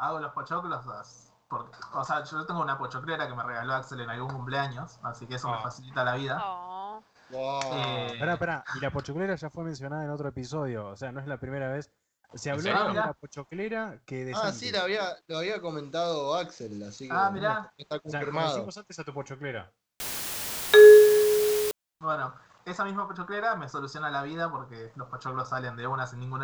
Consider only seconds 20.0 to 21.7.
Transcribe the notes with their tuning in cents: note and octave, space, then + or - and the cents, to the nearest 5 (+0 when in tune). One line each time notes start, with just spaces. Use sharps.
G#4 +25